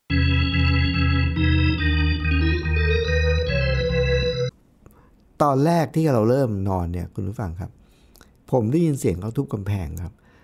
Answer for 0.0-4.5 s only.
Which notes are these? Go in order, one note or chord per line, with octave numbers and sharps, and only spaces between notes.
E2 C3 E3 C#4
E2 C3 E3
E2 C3 E3
E2 C3 E3 D#4
D#2 D#3 D4
D#2 D#3
C#4
E4
F4
D#2 D#3
A4
A#4
D#2 D#3 B4
C2 C3 E3 C#5
C5
B4
C2 C3 E3
C3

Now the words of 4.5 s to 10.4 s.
ตอนแรกที่เราเริ่มนอนเนี่ยคุณผู้ฟังครับผมได้ยินเสียงเขาทุบกำแพงครับ